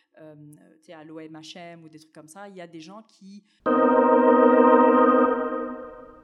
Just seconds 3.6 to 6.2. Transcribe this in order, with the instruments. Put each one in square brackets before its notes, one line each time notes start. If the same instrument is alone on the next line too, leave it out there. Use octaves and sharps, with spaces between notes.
[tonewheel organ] B3 C4 D#4 A#4 C5 D#5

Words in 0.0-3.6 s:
euh, à l'OMHM ou des trucs comme ça, il y a des gens qui